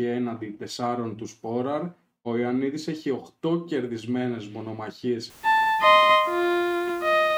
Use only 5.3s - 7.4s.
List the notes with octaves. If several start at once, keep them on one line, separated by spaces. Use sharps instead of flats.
A5
D#5 C6
F4
D#5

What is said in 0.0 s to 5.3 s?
έναντι 4 του Σπόραρ ο Ιωαννίδης έχει 8 κερδισμένες μονομαχίες